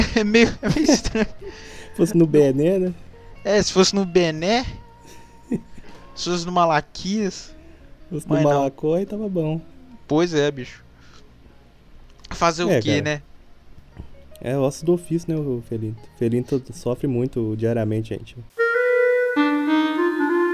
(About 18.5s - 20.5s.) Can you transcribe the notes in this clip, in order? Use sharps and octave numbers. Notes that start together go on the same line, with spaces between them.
A#4
B4
D4
D#4
F4
D4
F4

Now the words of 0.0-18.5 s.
é meio, é meio estranho. Se fosse no Bené, né? É, se fosse no Bené, se fosse no Malaquias, Se fosse no. Malacói, tava bom. pois é, bicho. Fazer É, o quê, cara. né? É osso do ofício, né, o Felino? Felino to- sofre muito diariamente, gente.